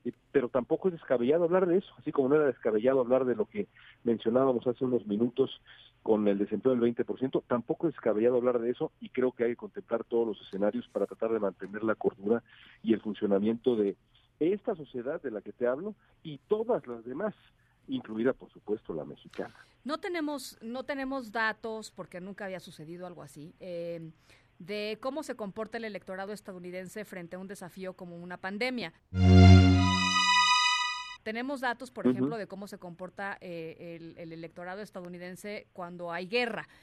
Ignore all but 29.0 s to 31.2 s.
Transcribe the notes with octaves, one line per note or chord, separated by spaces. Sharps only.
F#2 F5
B5 D#6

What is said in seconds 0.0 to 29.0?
pero tampoco es descabellado hablar de eso, así como no era descabellado hablar de lo que mencionábamos hace unos minutos con el desempleo del 20%, tampoco es descabellado hablar de eso y creo que hay que contemplar todos los escenarios para tratar de mantener la cordura y el funcionamiento de, esta sociedad de la que te hablo y todas las demás incluida por supuesto la mexicana. No tenemos, no tenemos datos, porque nunca había sucedido algo así, eh, de cómo se comporta el electorado estadounidense frente a un desafío como una pandemia.